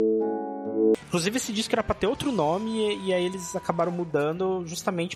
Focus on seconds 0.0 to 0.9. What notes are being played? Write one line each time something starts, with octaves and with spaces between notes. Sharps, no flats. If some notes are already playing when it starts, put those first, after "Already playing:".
Already playing: A2
G#3 C#4 F#4
A2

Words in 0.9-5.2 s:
Inclusive esse disco era pra ter outro nome e, e aí eles acabaram mudando justamente